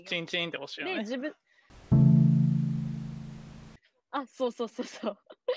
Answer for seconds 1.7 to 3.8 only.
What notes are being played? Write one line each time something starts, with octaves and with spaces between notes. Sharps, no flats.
C#3 E3 A3